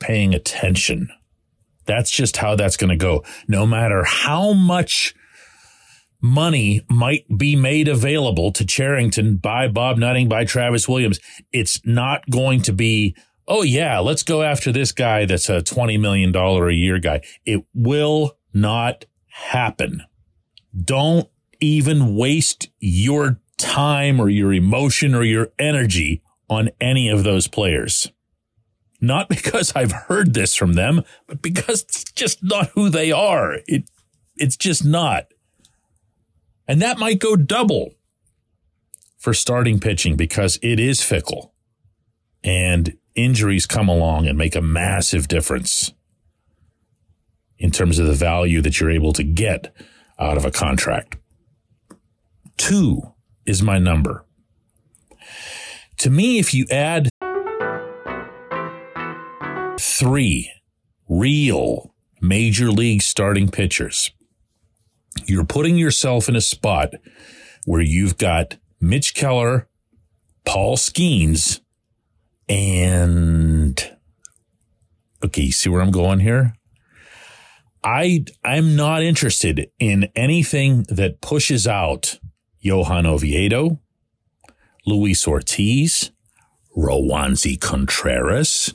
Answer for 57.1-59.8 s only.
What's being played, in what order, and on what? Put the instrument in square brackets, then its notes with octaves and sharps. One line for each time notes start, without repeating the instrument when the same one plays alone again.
[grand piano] F#4
G4
A4
[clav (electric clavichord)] A2 E3 G3 B3 [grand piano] B4
[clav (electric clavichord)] C2 C3 F#3 B3 F#4
[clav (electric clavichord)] E3 A3 C4 G4 [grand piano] C5
[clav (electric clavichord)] E3 B3 F#4 A4
D3 F#3 B3 E4
[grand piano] F#4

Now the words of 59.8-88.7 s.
three real major league starting pitchers, you're putting yourself in a spot where you've got Mitch Keller, Paul Skenes, and okay, you see where I'm going here? I, I'm not interested in anything that pushes out Johan Oviedo, Luis Ortiz, Roansy Contreras,